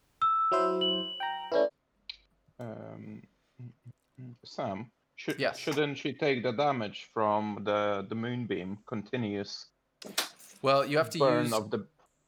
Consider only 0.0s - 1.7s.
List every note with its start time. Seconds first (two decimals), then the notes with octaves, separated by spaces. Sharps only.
0.22 E6
0.52 F#3 E4 C5
0.81 F#7
1.20 G5 A#5
1.52 A3 C#4 E4 B4 D5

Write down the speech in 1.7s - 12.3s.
Um, Sam, should, Yes. shouldn't she take the damage from the the moonbeam continuous Well, you have to burn use of the?